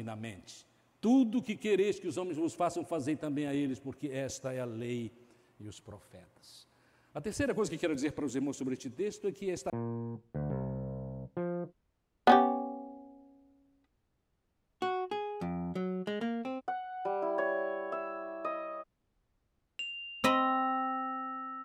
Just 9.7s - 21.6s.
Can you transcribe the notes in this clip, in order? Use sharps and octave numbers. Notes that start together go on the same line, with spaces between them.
A#2
D2
C2
F3
B3 C#4 G4
F#4
G#4
F2
F#3
G#3
A#3
C4
F#5
G3
E4
C#5
E5
D#5
F7
C4 D#5 B5 E6 A#6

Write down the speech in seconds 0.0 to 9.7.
na mente. Tudo que quereis que os homens vos façam, fazer também a eles, porque esta é a lei e os profetas. A terceira coisa que quero dizer para os irmãos sobre este texto é que esta